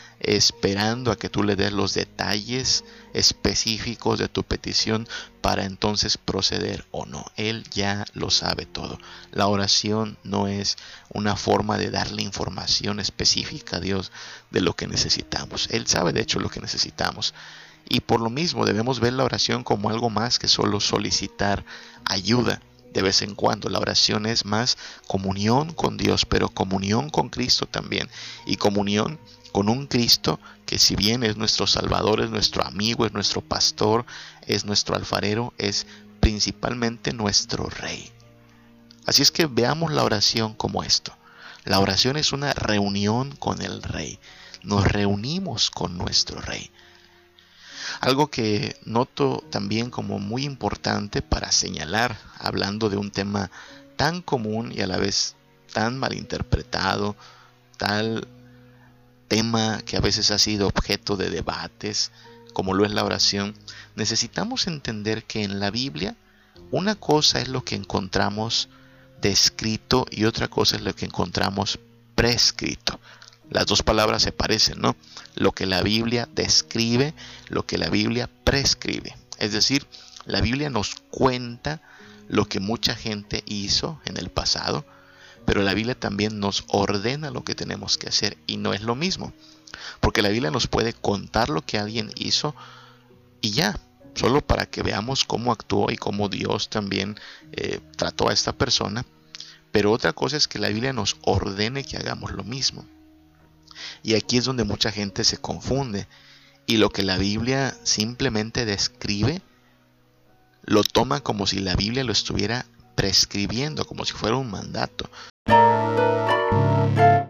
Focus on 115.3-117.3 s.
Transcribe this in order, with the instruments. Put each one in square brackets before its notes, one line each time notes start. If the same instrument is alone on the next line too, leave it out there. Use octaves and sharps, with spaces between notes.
[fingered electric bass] A2 [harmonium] D4 A#4 E5 [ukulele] E4 D5 A#5
[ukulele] B4
F#4 D5 B5
[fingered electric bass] G#2 C#3
[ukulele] E4 A4 F5